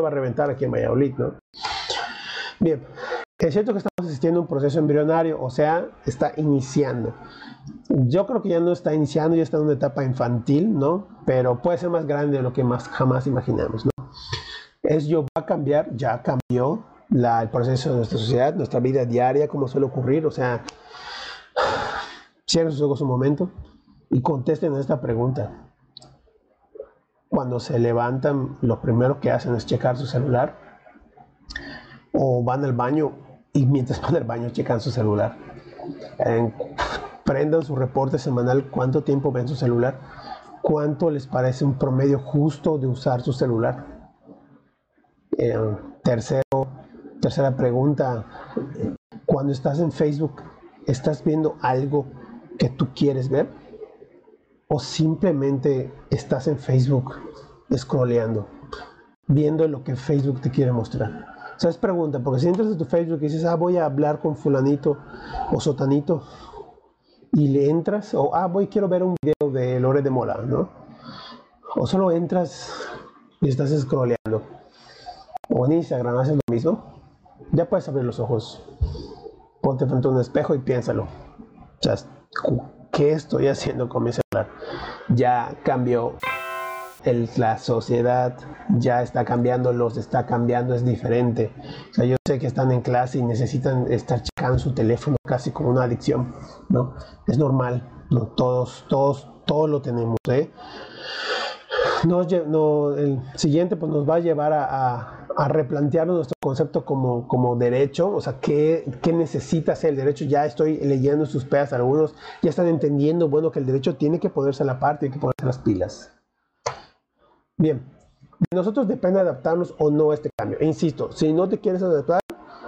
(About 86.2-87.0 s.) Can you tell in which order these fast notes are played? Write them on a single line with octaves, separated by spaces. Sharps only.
C5 G5 E5 F#4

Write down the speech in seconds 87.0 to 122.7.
el, la sociedad, ya está cambiando, los está cambiando, es diferente. O sea, yo sé que están en clase y necesitan estar checando su teléfono casi como una adicción, ¿no? Es normal, ¿no? Todos, todos, todos lo tenemos, ¿eh? No, el siguiente pues nos va a llevar a, replantearnos nuestro concepto como, derecho, o sea, ¿qué, ¿qué, necesita ser el derecho? Ya estoy leyendo sus pedas, algunos ya están entendiendo, bueno, que el derecho tiene que ponerse a la parte, tiene que ponerse las pilas. Bien, de nosotros depende adaptarnos o no a este cambio. Insisto, si no te quieres adaptar,